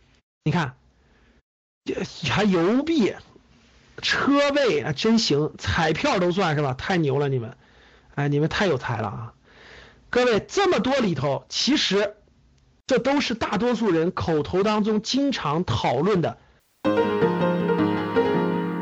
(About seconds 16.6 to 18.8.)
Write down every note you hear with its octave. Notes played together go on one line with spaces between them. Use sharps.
G#2 C5
A#4
G#3
G#4
F3 A#4
F3 C5
G#3
A#4
G#2
G#3 G#4
C4 A#4
G#4
F3
G#3